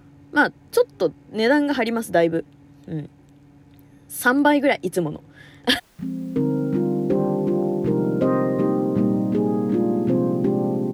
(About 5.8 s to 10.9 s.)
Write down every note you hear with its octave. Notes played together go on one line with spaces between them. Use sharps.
F3 G#3 C4
D3 G3 C4 D#4 A#4
G3 D4 F4
D#3 G3 D4 G4 C5
G3 D4 F4
C3 F3 G#3 D#4 A#4
C4 G4 C5 D#5
G3 A#3 D#4 G4
A#2 G3 A#3 D#4
A#3 D#4 G#4
G#3 D4 F4
C3 F3 C4 F4 C5
G#3 D4 G4